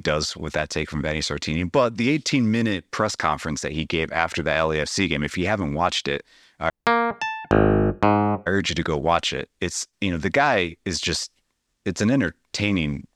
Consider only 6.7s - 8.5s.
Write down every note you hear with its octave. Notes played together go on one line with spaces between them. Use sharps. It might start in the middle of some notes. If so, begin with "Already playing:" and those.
A#3
A5
G#1
G#2